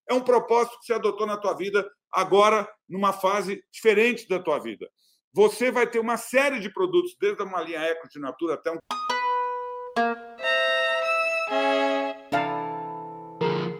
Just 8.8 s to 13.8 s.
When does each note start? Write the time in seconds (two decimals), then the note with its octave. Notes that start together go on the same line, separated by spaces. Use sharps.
8.91 D#6
9.10 B4
9.97 A#3
10.41 C5 E5 A#5
11.04 E6
11.49 C#4 G#4 E5
12.32 C3 E3 D4 A4 F5 A5
13.41 D3 F3 G#4 A#4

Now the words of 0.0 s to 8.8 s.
É um propósito que você adotou na tua vida agora numa fase diferente da tua vida. Você vai ter uma série de produtos, desde uma linha Eco de Natura até um